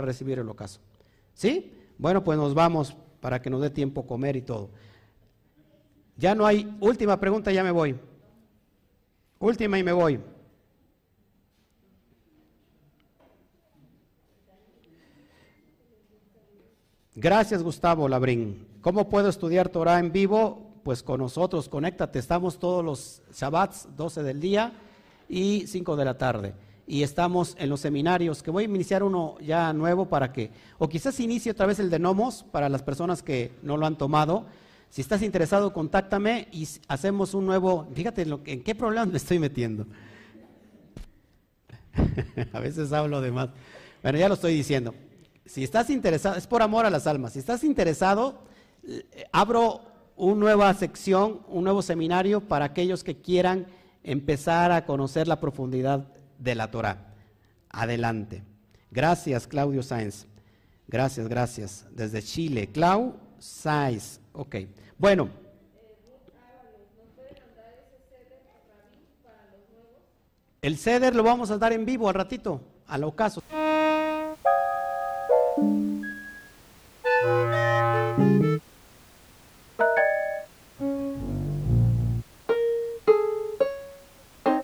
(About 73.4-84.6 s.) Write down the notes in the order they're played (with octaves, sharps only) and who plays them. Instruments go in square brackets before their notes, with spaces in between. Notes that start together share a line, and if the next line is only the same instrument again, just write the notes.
[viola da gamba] D#4
[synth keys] C#5 F5 G5 D#6 G#6
B4 C#5 D#5 F5 A5
G#3 D4
G#6
[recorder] B4 [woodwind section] A5
[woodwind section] A#2
[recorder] D#5 [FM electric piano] A6
[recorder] A4
[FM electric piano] C#3 G3 G#4 [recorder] F4
[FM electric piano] D#3 [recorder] A4
[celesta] A#4 D#5 E5 A#5 F#6
D5 D#5 G5 G#6 A6 C#7
[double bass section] C#4
G1
A#1
[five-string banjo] A#4
G#4 A4
C#5
C4 D#4 C#5